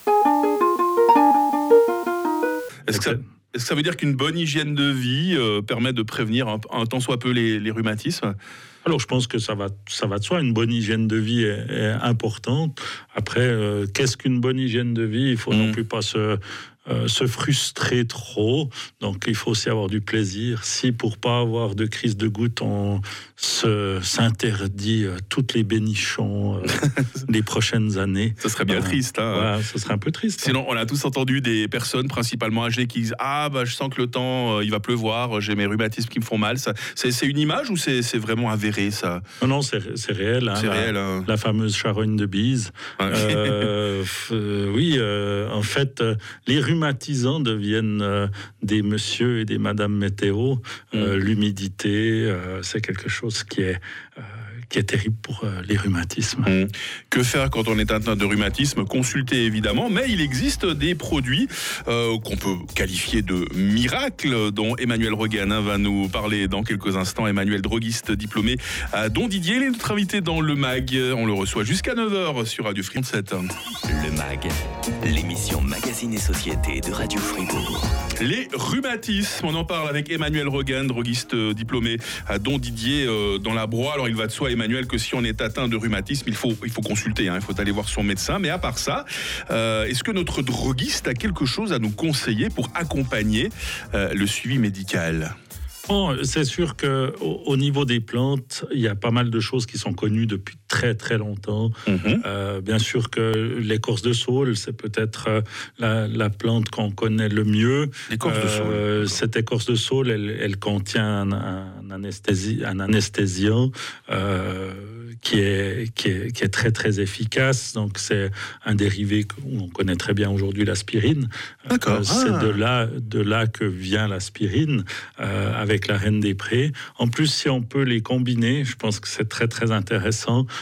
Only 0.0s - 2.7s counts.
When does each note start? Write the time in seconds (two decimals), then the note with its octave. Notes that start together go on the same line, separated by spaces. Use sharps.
0.07 G#4 G#5
0.25 D4
0.43 G#4
0.61 F4
0.79 F4
0.97 A#4
1.09 A#5
1.15 D4 G#5
1.34 D4
1.53 D4
1.70 A#4
1.88 F4
2.06 F4
2.25 D#4
2.43 B4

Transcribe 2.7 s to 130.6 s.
Est-ce que, ça, veut dire qu'une bonne hygiène de vie euh, permet de prévenir un, un, tant soit peu les, rhumatismes? Alors je pense que ça va, ça va de soi. Une bonne hygiène de vie est, importante. Après, euh, qu'est-ce qu'une bonne hygiène de vie? Il faut non mmh. plus pas se, euh, se frustrer trop. Donc il faut aussi avoir du plaisir. Si pour pas avoir de crise de goutte, on s'interdit euh, toutes les bénichons euh, les prochaines années. Ce serait bien triste. Hein. ce serait un peu triste. Sinon, on a tous entendu des personnes principalement âgées qui disent Ah, bah, je sens que le temps, il va pleuvoir, j'ai mes rhumatismes qui me font mal. C'est une image ou c'est vraiment avéré? Ça Non, non, c'est réel. Hein, c'est la, réel. Hein. La fameuse charogne de bise. oui, en fait, les rhumatisants deviennent des monsieur et des madame météo. Mm. L'humidité, c'est quelque chose qui est qui est terrible pour euh, les rhumatismes. Mmh. Que faire quand on est atteint de rhumatisme? Consulter évidemment, mais il existe des produits euh, qu'on peut qualifier de miracles, dont Emmanuel Regan va nous parler dans quelques instants. Emmanuel, droguiste diplômé à Don Didier, il est notre invité dans le MAG. On le reçoit jusqu'à 9h sur Radio Fribourg. Le MAG, l'émission Magazine et Société de Radio Fribourg. Les rhumatismes, on en parle avec Emmanuel Regan, droguiste diplômé à Don Didier euh, dans la Broye. Alors il va de soi, Emmanuel, que si on est atteint de rhumatisme, il faut, il faut consulter, hein, il faut aller voir son médecin. Mais à part ça, euh, est-ce que notre droguiste a quelque chose à nous conseiller pour accompagner euh, le suivi médical? C'est sûr que au, niveau des plantes, il y a pas mal de choses qui sont connues depuis très très longtemps. Mhm. Euh, bien sûr que l'écorce de saule, c'est peut-être la, plante qu'on connaît le mieux. De saule. cette écorce de saule, elle, contient un, anesthésie, un anesthésiant qui est, qui est, qui est très très efficace. Donc c'est un dérivé qu'on connaît très bien aujourd'hui, l'aspirine. D'accord. Euh, c'est de là de là que vient l'aspirine euh, avec la reine des prés. En plus, si on peut les combiner, je pense que c'est très très intéressant